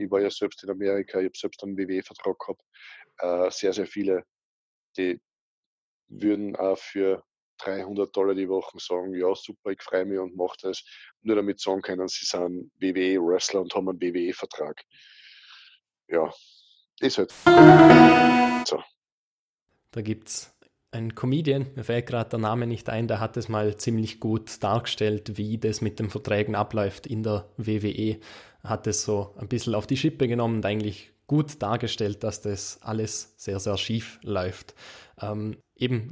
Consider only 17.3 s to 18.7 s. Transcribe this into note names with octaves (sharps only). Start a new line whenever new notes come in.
F4
D#3
F#4
E4
B3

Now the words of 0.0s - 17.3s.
ich war ja selbst in Amerika, ich habe selbst einen WW-Vertrag gehabt, äh, sehr, sehr viele, die würden auch für 300 Dollar die Woche sagen, ja, super, ich freue mich und mache das. Nur damit sagen können, sie sind WWE-Wrestler und haben einen WWE-Vertrag. Ja, ist halt